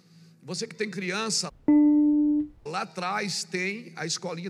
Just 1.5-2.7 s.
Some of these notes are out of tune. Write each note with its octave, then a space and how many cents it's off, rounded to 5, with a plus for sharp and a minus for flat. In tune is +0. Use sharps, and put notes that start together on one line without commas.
D4 +20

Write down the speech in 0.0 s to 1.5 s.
Você que tem criança,